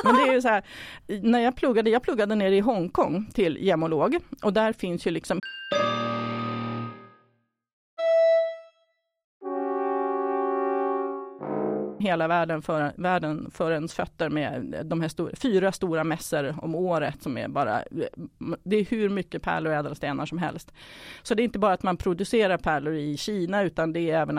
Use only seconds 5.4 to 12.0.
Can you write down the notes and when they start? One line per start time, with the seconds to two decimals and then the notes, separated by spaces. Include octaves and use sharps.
5.43 G6 F7
5.72 A#2 G3 D5 D#6 G#6 C7
6.39 D#6
7.99 E5
9.44 C#4 F#4 G4
11.40 G#1 D2